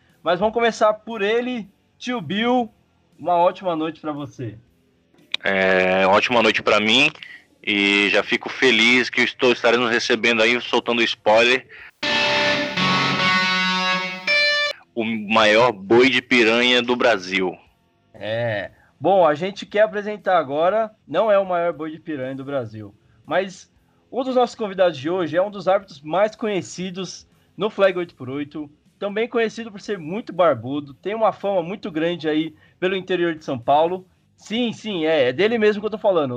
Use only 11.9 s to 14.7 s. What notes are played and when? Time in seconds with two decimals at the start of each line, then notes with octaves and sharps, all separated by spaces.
12.03 C2 D4
12.77 C#2 F#3
13.20 F#3
14.28 D5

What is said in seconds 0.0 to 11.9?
Mas vamos começar por ele, tio Bill. Uma ótima noite para você. É, ótima noite para mim. E já fico feliz que estou estaremos recebendo aí, soltando spoiler,